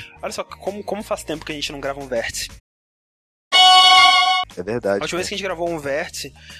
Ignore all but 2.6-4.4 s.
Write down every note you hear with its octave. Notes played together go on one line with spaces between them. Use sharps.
F#5 C#6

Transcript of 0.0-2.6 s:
olha só, como, como faz tempo que a gente não grava um vértice?